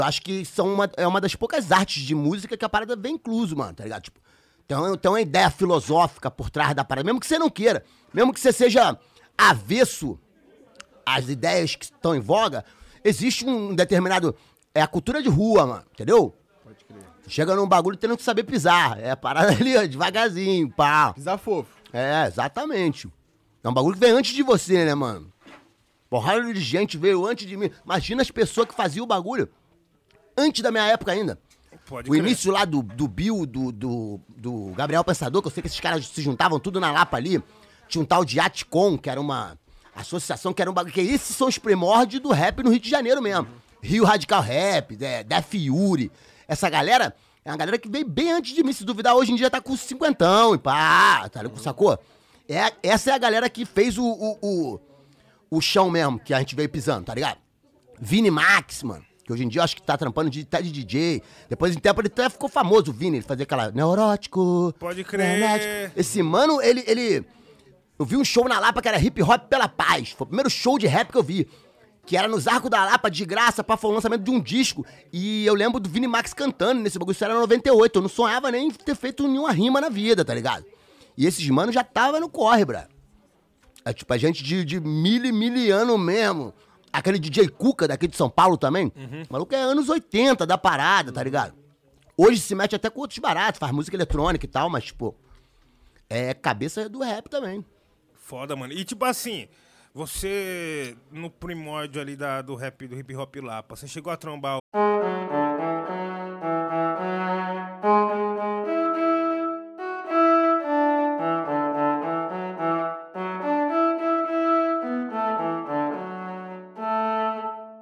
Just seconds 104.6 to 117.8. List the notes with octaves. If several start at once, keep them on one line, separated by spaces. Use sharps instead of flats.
G#3
F#3
D3
E3
F#3
E3
E3
F#3
G#3
G#3
G#3
E4
E4
F#4
E4
D4
E3
D3
D3
E3
F#3
E3
F#3
D4
E4
E4
E4
B3
A3
E3
D3
F#3
A3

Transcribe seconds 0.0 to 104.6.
Eu acho que são uma, é uma das poucas artes de música que a parada vem incluso, mano, tá ligado? Tipo, uma- tem uma ideia filosófica por trás da parada, mesmo que você não queira, mesmo que você seja avesso as ideias que estão em voga, existe um determinado. É a cultura de rua, mano, entendeu? Pode crer. Chega num bagulho tendo que saber pisar. É parada ali, ó, devagarzinho, pá. Pisar fofo. É, exatamente. É um bagulho que vem antes de você, né, mano? Porrada de gente veio antes de mim. Imagina as pessoas que faziam o bagulho antes da minha época ainda. Pode o crer. início lá do, do Bill, do, do, do Gabriel Pensador, que eu sei que esses caras se juntavam tudo na Lapa ali. Tinha um tal de Atcom, que era uma associação, que era um bagulho. Que esses são os primórdios do rap no Rio de Janeiro mesmo. Rio Radical Rap, é, Def Yuri. Essa galera é uma galera que veio bem antes de mim. Se duvidar, hoje em dia tá com cinquentão e pá, tá ligado? Sacou? É, essa é a galera que fez o, o, o, o chão mesmo, que a gente veio pisando, tá ligado? Vini Max, mano. Que hoje em dia eu acho que tá trampando de, tá de DJ. Depois de um tempo ele até ficou famoso, o Vini. Ele fazia aquela neurótico. Pode crer. neurótico. Esse mano, ele, ele. Eu vi um show na Lapa que era hip hop pela paz. Foi o primeiro show de rap que eu vi. Que era nos Arcos da Lapa, de graça, pra foi o lançamento de um disco. E eu lembro do Vini Max cantando nesse bagulho. Isso era 98. Eu não sonhava nem ter feito nenhuma rima na vida, tá ligado? E esses manos já tava no corre, bra. É tipo, a gente de, de mil e mil anos mesmo. Aquele DJ Cuca daqui de São Paulo também. O maluco é anos 80 da parada, tá ligado? Hoje se mete até com outros baratos, faz música eletrônica e tal, mas, tipo, é cabeça do rap também. Foda, mano. E tipo assim, você, no primórdio ali da, do rap, do hip hop Lapa, você chegou a trombar